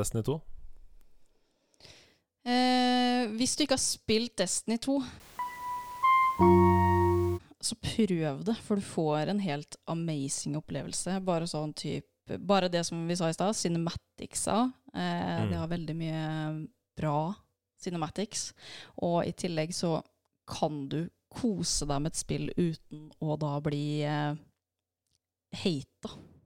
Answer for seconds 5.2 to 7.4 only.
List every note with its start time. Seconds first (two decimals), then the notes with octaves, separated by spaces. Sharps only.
5.39 B5
6.03 C6
6.39 F#2 F4 A#5 C#6